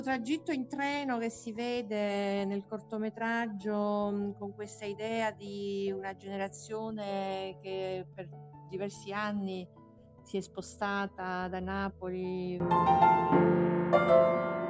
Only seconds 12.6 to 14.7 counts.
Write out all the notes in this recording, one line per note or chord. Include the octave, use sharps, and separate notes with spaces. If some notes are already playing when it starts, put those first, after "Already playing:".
Already playing: E1 D2 D3 F3 A#5
A5 C6
G5 A#5
F5 A5
G1 G2 F3 A3
D5 F5
C5 E5